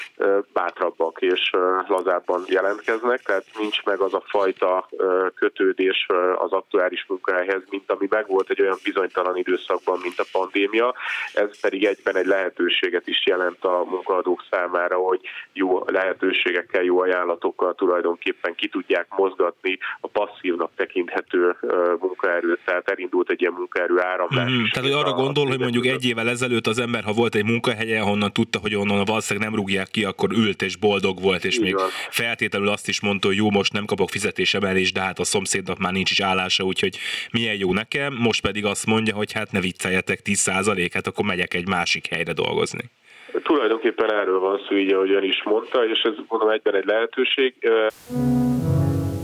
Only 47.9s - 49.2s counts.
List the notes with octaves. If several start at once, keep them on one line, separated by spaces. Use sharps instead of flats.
D2 C#3 B3
G#1 F#2 C#3 E3